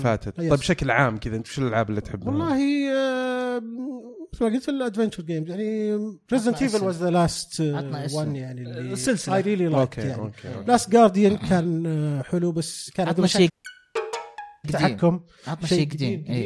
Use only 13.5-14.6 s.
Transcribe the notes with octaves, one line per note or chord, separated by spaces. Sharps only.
F#6 C#7
F#4 G4 A4 D#5 G5 G#5
A#4 D5 E5 F#5 G#5
G#5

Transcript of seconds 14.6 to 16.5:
تحكم عطنا شيء قديم إيه.